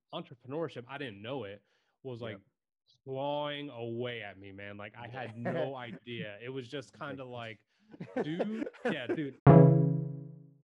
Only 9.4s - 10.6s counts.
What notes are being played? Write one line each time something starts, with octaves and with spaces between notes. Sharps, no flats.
C#3 E3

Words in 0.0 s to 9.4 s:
entrepreneurship, I didn't know it was like yep. clawing away at me, man. Like I had no idea. It was just kind of like, dude, yeah, dude.